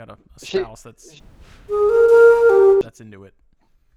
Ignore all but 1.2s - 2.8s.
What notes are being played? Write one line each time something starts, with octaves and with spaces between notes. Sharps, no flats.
G#4
A#4
A#4
G4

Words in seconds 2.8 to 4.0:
that's into it.